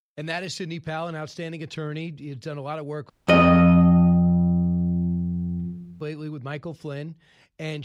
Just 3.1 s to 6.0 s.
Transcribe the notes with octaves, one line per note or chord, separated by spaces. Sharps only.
F2 D#5